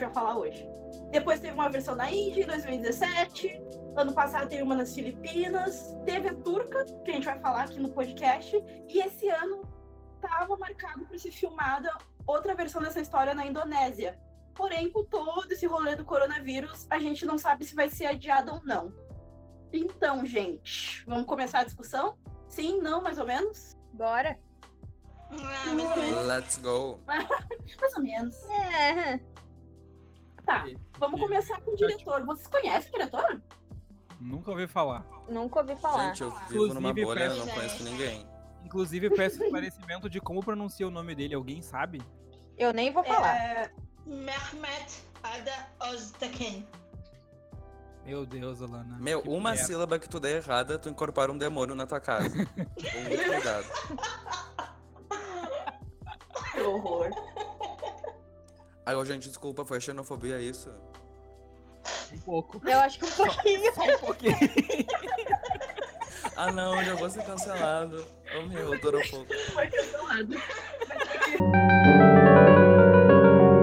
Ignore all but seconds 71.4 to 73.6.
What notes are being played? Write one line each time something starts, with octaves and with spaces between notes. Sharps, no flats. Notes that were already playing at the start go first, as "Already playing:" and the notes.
Already playing: G2 F#3 A#5
G5
G5
F#2 D3 G3 G5
E5
D5
C#5
B4
G2 F#3 C#5
B4
A#4
B4
F#2 C#3 G3 C#5
A#4
F#4